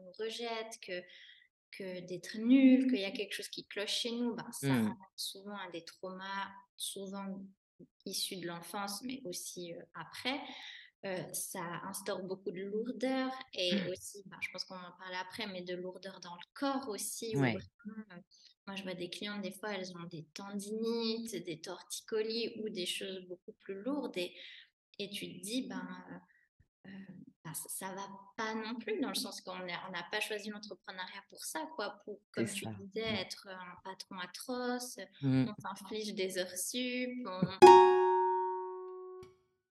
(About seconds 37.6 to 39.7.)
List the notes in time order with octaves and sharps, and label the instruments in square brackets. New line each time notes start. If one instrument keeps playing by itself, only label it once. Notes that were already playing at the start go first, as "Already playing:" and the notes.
[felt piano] F#4 [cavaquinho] G#5 A#5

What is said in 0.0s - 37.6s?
nous rejette, que, que d'être nul, qu'il y a quelque chose qui cloche chez nous, ben, ça mmh. souvent à des traumas, souvent issus de l'enfance, mais aussi euh, après, euh, ça instaure beaucoup de lourdeur et mmh. aussi, ben, je pense qu'on en parler après, mais de lourdeur dans le corps aussi. Euh, moi, je vois des clientes, des fois, elles ont des tendinites, des torticolis ou des choses beaucoup plus lourdes et, et tu te dis, ben, ça ne va pas non plus, dans le sens qu'on n'a pas choisi l'entrepreneuriat pour ça, quoi, pour, comme tu disais, mmh. être un patron atroce, mmh. on s'inflige des heures sup,